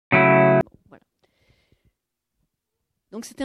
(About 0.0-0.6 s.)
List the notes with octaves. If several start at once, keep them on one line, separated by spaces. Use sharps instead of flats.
C#3 F#3 A3 E4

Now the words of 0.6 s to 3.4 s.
bon, voilà. Donc c'était